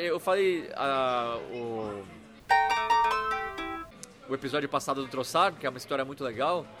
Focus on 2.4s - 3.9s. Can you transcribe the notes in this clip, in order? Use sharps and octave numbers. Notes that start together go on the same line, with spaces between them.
A3 G5 A#5
A#5 D6
A3
A#5 D6
A3
C6 E6
G4
E4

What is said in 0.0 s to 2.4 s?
Eu falei ah, o,